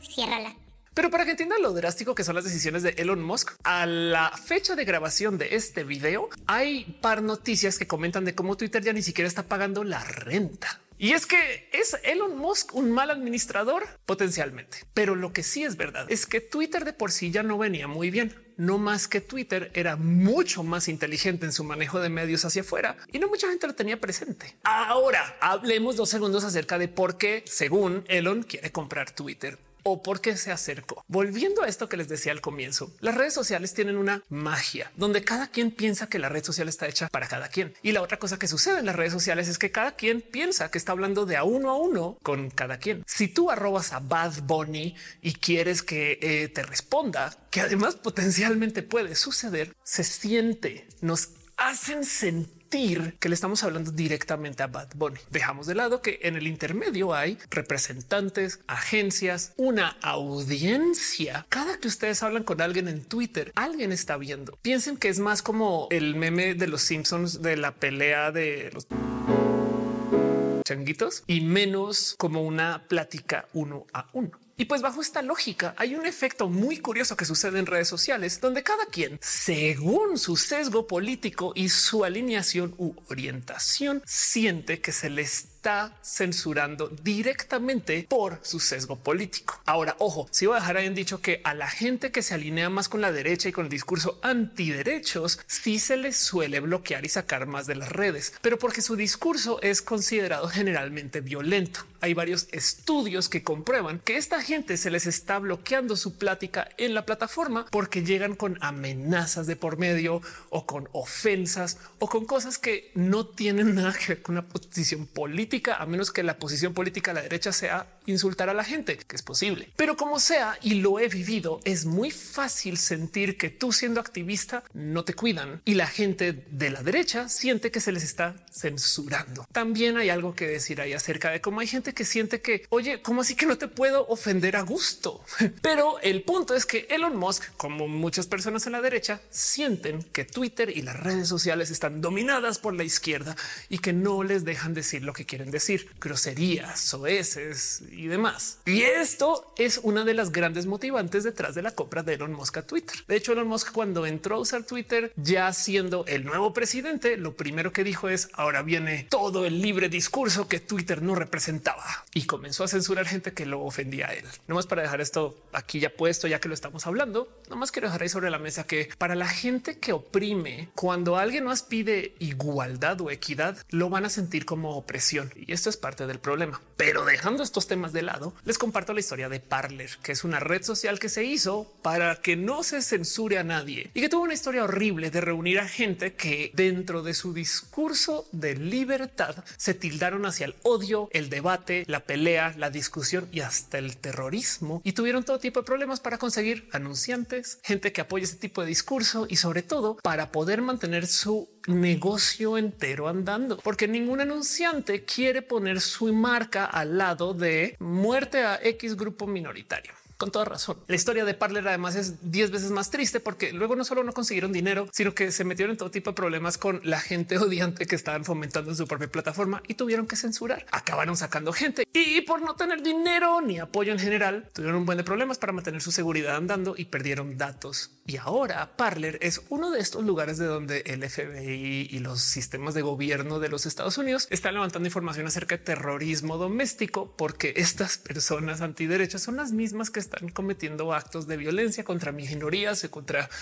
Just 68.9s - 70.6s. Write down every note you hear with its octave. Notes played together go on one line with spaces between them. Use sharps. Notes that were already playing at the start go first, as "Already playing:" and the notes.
Already playing: C#2 B2 A3
B2 A3 C#4 G#4 B4
C#3 G#3 B3 E4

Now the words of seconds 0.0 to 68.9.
Ciérrala. Pero para que entiendan lo drástico que son las decisiones de Elon Musk, a la fecha de grabación de este video hay par noticias que comentan de cómo Twitter ya ni siquiera está pagando la renta. Y es que es Elon Musk un mal administrador potencialmente, pero lo que sí es verdad es que Twitter de por sí ya no venía muy bien. No más que Twitter era mucho más inteligente en su manejo de medios hacia afuera y no mucha gente lo tenía presente. Ahora hablemos dos segundos acerca de por qué, según Elon, quiere comprar Twitter o por qué se acercó. Volviendo a esto que les decía al comienzo, las redes sociales tienen una magia donde cada quien piensa que la red social está hecha para cada quien. Y la otra cosa que sucede en las redes sociales es que cada quien piensa que está hablando de a uno a uno con cada quien. Si tú arrobas a Bad Bunny y quieres que eh, te responda, que además potencialmente puede suceder, se siente, nos hacen sentir que le estamos hablando directamente a Bad Bunny. Dejamos de lado que en el intermedio hay representantes, agencias, una audiencia. Cada que ustedes hablan con alguien en Twitter, alguien está viendo. Piensen que es más como el meme de los Simpsons de la pelea de los